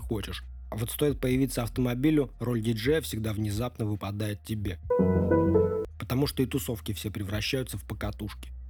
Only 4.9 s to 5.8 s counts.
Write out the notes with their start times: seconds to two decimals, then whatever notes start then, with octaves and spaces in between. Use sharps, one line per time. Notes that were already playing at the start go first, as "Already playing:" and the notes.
Already playing: B4
4.99 F#2
5.15 F#1
5.30 E3 B4
5.46 F#1
5.54 A4